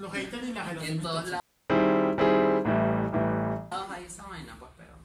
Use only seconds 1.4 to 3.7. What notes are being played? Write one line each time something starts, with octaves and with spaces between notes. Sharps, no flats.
D#3 G3 C4 E4 G#4
D#3 G3 C4 E4 G#4
A1 A2 E3 G3
A1 A2 E3 G3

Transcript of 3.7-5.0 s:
lados hay esa vaina, pues, pero